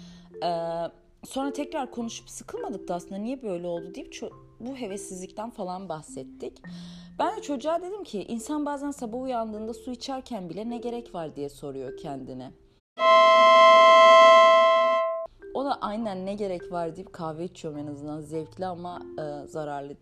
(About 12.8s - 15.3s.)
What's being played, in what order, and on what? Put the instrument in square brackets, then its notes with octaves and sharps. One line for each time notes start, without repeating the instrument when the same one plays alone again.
[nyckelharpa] E5 C6